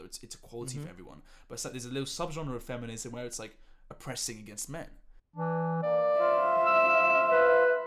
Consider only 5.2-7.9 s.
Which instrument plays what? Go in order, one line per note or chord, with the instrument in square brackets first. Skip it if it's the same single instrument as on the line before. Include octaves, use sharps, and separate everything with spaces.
[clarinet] E3 [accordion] D4
[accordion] A#3 [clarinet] D5
[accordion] F4 C5 F5 [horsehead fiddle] E5
[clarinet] E6
B4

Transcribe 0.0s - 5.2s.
It's it's equality Mm-hmm. for everyone. But it's like there's a little subgenre of feminism where it's like oppressing against men,